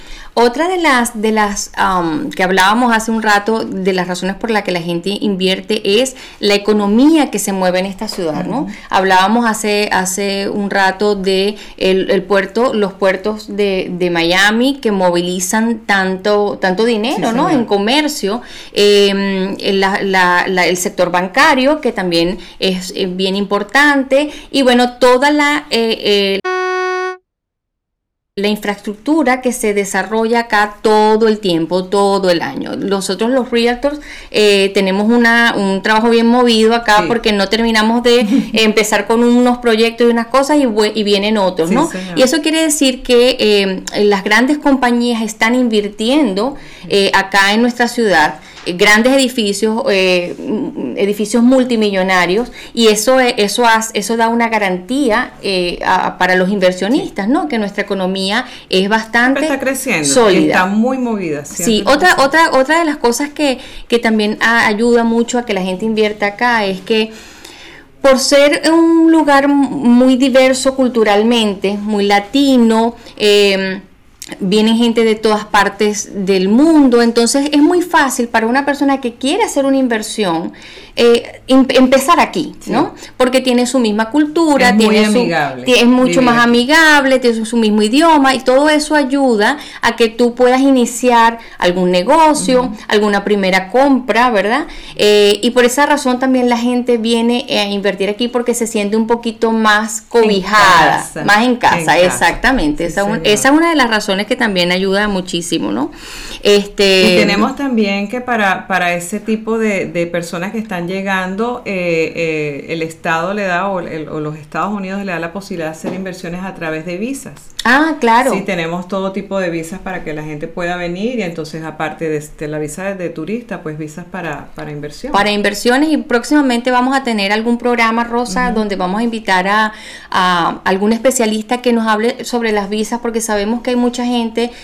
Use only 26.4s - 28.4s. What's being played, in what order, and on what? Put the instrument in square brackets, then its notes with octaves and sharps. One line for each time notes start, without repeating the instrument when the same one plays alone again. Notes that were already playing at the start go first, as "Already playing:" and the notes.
[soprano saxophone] F#4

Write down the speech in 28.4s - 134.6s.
la infraestructura que se desarrolla acá todo el tiempo, todo el año. Nosotros los realtors eh, tenemos una, un trabajo bien movido acá porque no terminamos de empezar con unos proyectos y unas cosas y, vienen otros, ¿no? Y eso quiere decir que eh, las grandes compañías están invirtiendo eh, acá en nuestra ciudad grandes edificios, eh, edificios multimillonarios, y eso, eso, eso da una garantía eh, para los inversionistas, ¿no? Que nuestra economía es bastante está creciendo, sólida. Está muy movida. Sí, otra, otra, otra de las cosas que, que también ayuda mucho a que la gente invierta acá es que por ser un lugar muy diverso culturalmente, muy latino, eh, vienen gente de todas partes del mundo, entonces es muy fácil para una persona que quiere hacer una inversión eh, em, empezar aquí, ¿no? Porque tiene su misma cultura, Es muy tiene su- es mucho más amigable, tiene su mismo idioma y todo eso ayuda a que tú puedas iniciar algún negocio, alguna primera compra, ¿verdad? Eh, y por esa razón también la gente viene a invertir aquí porque se siente un poquito más cobijada, casa. más en casa, En casa. exactamente. Sí, esa, un- señor. esa es una de las razones que también ayuda muchísimo, ¿no? Este, Y tenemos también que para, para ese tipo de, de personas que están llegando, eh, eh, el Estado le da, o, el- o los Estados Unidos le da la posibilidad de hacer inversiones a través de visas. Ah, claro. Sí, tenemos todo tipo de visas para que la gente pueda venir y entonces aparte de, de la visa de, de turista, pues visas para, para inversión. para inversiones y próximamente vamos a tener algún programa rosa donde vamos a invitar a, a algún especialista que nos hable sobre las visas porque sabemos que hay mucha gente